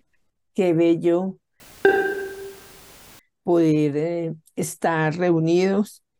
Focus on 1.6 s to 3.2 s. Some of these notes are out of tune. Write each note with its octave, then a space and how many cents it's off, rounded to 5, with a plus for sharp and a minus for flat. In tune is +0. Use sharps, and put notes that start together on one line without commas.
G4 -5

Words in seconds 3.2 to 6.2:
poder eh, estar reunidos